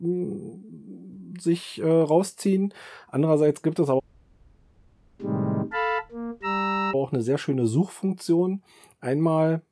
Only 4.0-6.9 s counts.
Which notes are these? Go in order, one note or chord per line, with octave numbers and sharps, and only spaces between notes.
A2 C3 D#3 G3 G#3
A4 F5 A5 B5
A#3
G3 A#5 E6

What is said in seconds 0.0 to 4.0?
Hm, sich äh, rausziehen. Andererseits gibt es aber